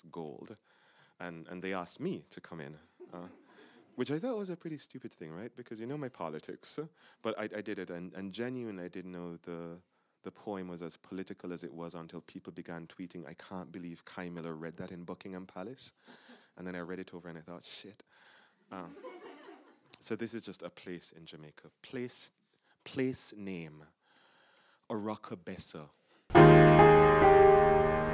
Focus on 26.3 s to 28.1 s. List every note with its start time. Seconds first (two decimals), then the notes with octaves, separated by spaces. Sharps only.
26.35 D#2 D#3 G#3 D#4 F4
26.79 G#4
27.22 G4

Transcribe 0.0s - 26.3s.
gold. And, and they asked me to come in. Uh, which I thought was a pretty stupid thing, right? Because you know my politics, but I, I did it, and, and genuine, I didn't know the the poem was as political as it was until people began tweeting, I can't believe Kai Miller read that in Buckingham Palace. And then I read it over and I thought, shit. Um, so this is just a place in Jamaica. Place, place name, Oracabessa.